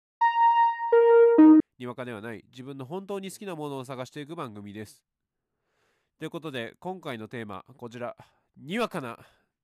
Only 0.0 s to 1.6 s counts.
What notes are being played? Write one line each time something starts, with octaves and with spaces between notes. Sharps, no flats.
A#5
A#4
D#4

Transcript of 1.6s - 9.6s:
にわかではない自分の本当に好きなものを探していく番組です。ということで今回のテーマこちらにわかな